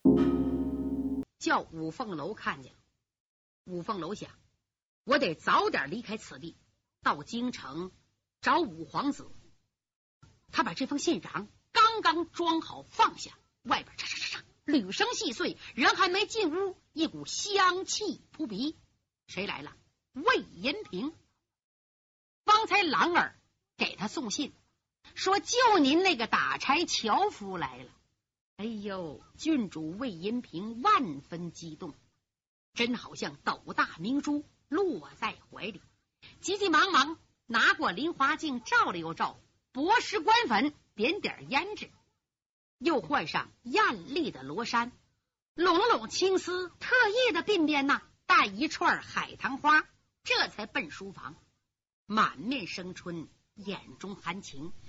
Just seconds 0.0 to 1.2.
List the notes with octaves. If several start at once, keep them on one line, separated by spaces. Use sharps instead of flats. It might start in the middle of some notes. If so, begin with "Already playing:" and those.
C#2 C3 F3 G#3